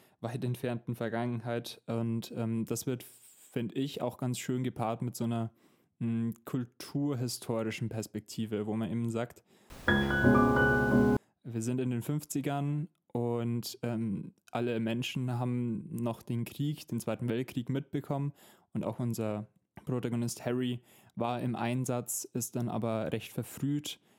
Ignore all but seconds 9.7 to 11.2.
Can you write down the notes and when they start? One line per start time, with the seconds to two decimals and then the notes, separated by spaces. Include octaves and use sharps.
9.87 C#2 G#6
10.10 F#6
10.23 B2 G#3 C#4
10.35 D6
10.56 C#2 F#6
10.91 B2 G#3 C#4